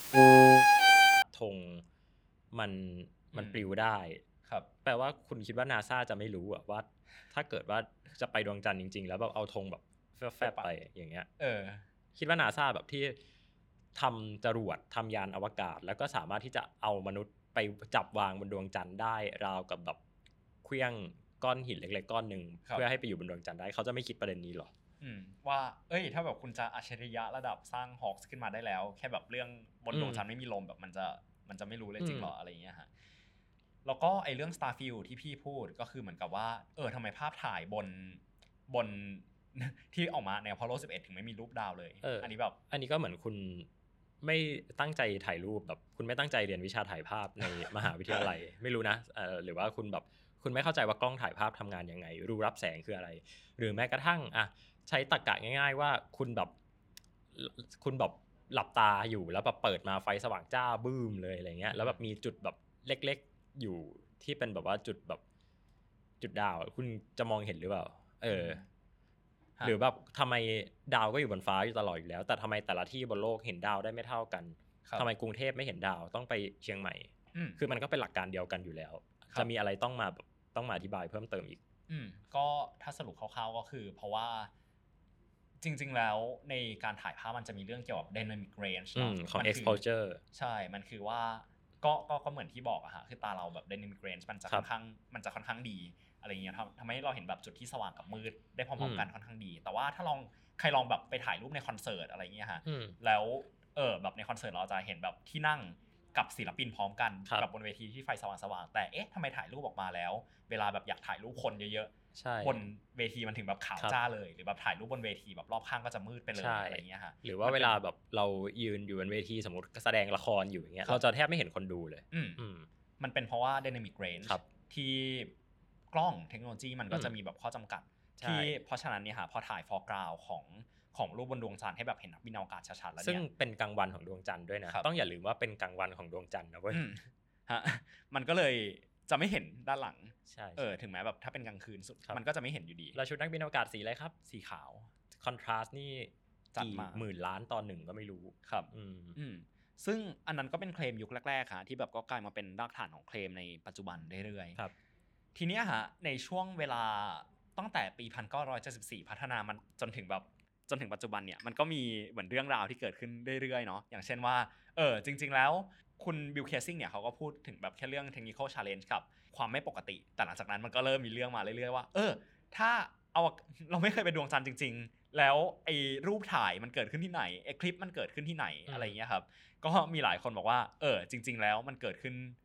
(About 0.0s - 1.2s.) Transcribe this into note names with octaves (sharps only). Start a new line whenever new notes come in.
C3 G#5
G5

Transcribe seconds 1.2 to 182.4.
ธงมันมันปลิวได้ครับแปลว่าคุณคิดว่านาซาจะไม่รู้อะว่าถ้าเกิดว่าจะไปดวงจันทร์จริง ๆ แล้วแบบเอาธงแบบแฟบๆไปอย่างเงี้ย เออคิดว่านาซาแบบที่ทำจรวดทำยานอวกาศ แล้วก็สามารถที่จะเอามนุษย์ไปจับวางบนดวงจันทร์ได้ราวกับแบบเคลี้ยงก้อนหินเล็กๆก้อนหนึ่งครับเพื่อให้ไปอยู่บนดวงจันทร์ได้เขาจะไม่คิดประเด็นนี้หรอ อืมว่า เอ้ย ถ้าแบบคุณจะอัจฉริยะระดับสร้างฮอ k ส์ขึ้นมาได้แล้ว แค่แบบเรื่อง บนอืมดวงจันทร์ไม่มีลมแบบมันจะมันจะไม่รู้เลยจริงเหรออืมอะไรอย่างเงี้ยฮะ แล้วก็ไอเรื่อง Starfield ที่พี่พูดก็คือเหมือนกับว่า เออทำไมภาพถ่ายบน บน ที่ออกมาใน Apollo 11 ถึงไม่มีรูปดาวเลยเอออันนี้แบบ อันนี้ก็เหมือนคุณ ไม่ตั้งใจถ่ายรูปแบบคุณไม่ตั้งใจเรียนวิชาถ่ายภาพในมหาวิทยาลัย ไม่รู้นะเออหรือว่าคุณแบบคุณไม่เข้าใจว่ากล้องถ่ายภาพทำงานยังไง รูรับแสงคืออะไรหรือแม้กระทั่งอะใช้ตรรกะง่าย ๆ ว่าคุณแบบคุณแบบหลับตาอยู่แล้วแบบเปิดมาไฟสว่างจ้าบึ้มเลยอะไรเงี้ยแล้วแบบมีจุดแบบเล็กๆอยู่ที่เป็นแบบว่าจุดแบบจุดดาวอะคุณจะมองเห็นหรือเปล่าเออฮะหรือแบบทำไมดาวก็อยู่บนฟ้าอยู่ตลอดอยู่แล้ว แต่ทำไมแต่ละที่บนโลกเห็นดาวได้ไม่เท่ากันครับทำไมกรุงเทพไม่เห็นดาวต้องไปเชียงใหม่อืมคือมันก็เป็นหลักการเดียวกันอยู่แล้วครับจะมีอะไรต้องมาแบบต้องมาอธิบายเพิ่มเติมอีก อืมก็ถ้าสรุปคร่าวๆก็คือ เพราะว่าจริง ๆ แล้วใน การถ่ายภาพมันจะมีเรื่องเกี่ยวกับ dynamic range อืเนาะมของมันคื exposure ใช่ มันคือว่า ก็ก็ก็เหมือนที่บอกอะฮะคือตาเราแบบ dynamic range มันจะครัค่บอนข้าง มันจะค่อนข้างดีอะไรเงี้ยทำทำให้เราเห็นแบบจุดที่สว่างกับมืดได้พร้อมๆกันค่อนข้างดี แต่ว่าถ้าลองใครลองแบบไปถ่ายรูปในคอนเสิร์ตอะไรเงี้ยฮะอืมแล้วเออแบบในคอนเสิร์ตเราจะเห็นแบบที่นั่งกับศิลปินพร้อมกันครับกับบนเวทีที่ไฟสว่างๆแต่เอ๊ะทำไมถ่ายรูปออกมาแล้วเวลาแบบอยากถ่ายรูปคนเยอะใช่ๆบนเวทีมันถึงแบบขาวครับจ้าเลย หรือแบบถ่ายรูปบนเวทีแบบรอบข้างก็จะมืดไปเลยใช่อะไรอย่างเงี้ยฮะหรือว่าเวลาแบบเรายืนอยู่บนเวทีสมมติแสดงละครอยู่อย่างเงี้ยครับเราจะแทบไม่เห็นคนดูเลยอืมอืม มันเป็นเพราะว่า dynamic range ครับ ที่กล้องเทคโนโลยีมันก็อืมจะมีแบบข้อจำกัด ใช่ที่เพราะฉะนั้นเนี่ยฮะพอถ่าย foreground ของ ของรูปบนดวงจันทร์ให้แบบเห็นนักบินอวกาศชัดๆแล้วซึ่งเนี่ยเป็นกลางวันของดวงจันทร์ด้วยนะครับต้องอย่าลืมว่าเป็นกลางวันของดวงจันทร์นะเว้ยอืมฮะมันก็เลยจะไม่เห็นด้านหลังใช่เออถึงแม้แบบถ้าเป็นกลางคืนสุดครับมันก็จะไม่เห็นอยู่ดีแล้วชุดนักบินอวกาศสีอะไรครับสีขาวคอนทราสต์นี่จัดกี่มาหมื่นล้านตอนหนึ่งก็ไม่รู้ครับอืมอืมซึ่งอันนั้นก็เป็นเคลมยุคแรกๆค่ะที่แบบก็กลายมาเป็นรากฐานของเคลมในปัจจุบันเรื่อยๆครับทีเนี้ยฮะในช่วงเวลาตั้งแต่ปี 1974 พัฒนามันจนถึงแบบ จนถึงปัจจุบันเนี่ยมันก็มีเหมือนเรื่องราวที่เกิดขึ้นเรื่อยๆเนาะอย่างเช่นว่าเออจริง ๆ แล้ว คุณ Bill Kaysing เนี่ยเขาก็พูดถึงแบบแค่เรื่อง technical challenge กับ ความไม่ปกติ แต่หลังจากนั้นมันก็เริ่มมีเรื่องมาเรื่อยๆว่า เออถ้าเอาเราไม่เคยไปดวงจันทร์จริง ๆ แล้วไอ้รูปถ่ายมันเกิดขึ้นที่ไหนไอ้คลิปมันเกิดขึ้นที่ไหนอืมอะไรอย่างเงี้ยครับก็มีหลายคนบอกว่า เออ จริง ๆ แล้วมันเกิดขึ้น